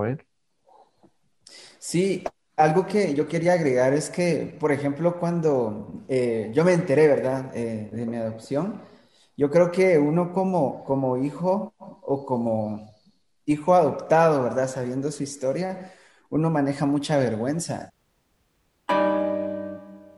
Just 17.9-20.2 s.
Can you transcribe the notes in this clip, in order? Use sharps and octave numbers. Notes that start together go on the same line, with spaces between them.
G2 D#4 D5 G#5 B5